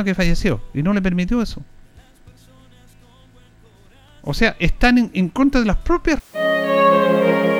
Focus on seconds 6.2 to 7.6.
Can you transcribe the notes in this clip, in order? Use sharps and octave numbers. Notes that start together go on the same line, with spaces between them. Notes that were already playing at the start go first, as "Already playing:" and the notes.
F3 G#3 C#4 D#5
C#5
C5
A#4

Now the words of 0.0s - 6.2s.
que falleció. Y no le permitió eso. O sea, están en, contra de las propias